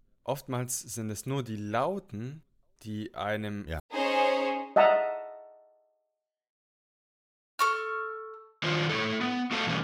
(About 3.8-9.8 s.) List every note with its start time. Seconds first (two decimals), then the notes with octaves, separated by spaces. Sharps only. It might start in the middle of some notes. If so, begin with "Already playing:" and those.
3.91 C#4 D#4 G#4 C5 C#5
4.76 D#5 E5 F#5 A5 A#5
7.59 A4 C#6 F6
8.63 D#3 F#3 D4 F4 C5
8.89 A3 E4 A4
9.21 B3
9.51 A3 F#4 A4 F5 A5
9.67 B2 E3 G3 A3 C#4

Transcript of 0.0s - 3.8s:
Oftmals sind es nur die Lauten, die einem ja.